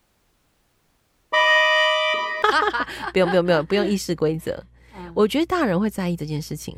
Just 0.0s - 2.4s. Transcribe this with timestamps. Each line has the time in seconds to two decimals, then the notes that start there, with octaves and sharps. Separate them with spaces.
1.33 D#5 B5 D6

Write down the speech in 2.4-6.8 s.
不用不用不用不用议事规则，嗯、我觉得大人会在意这件事情。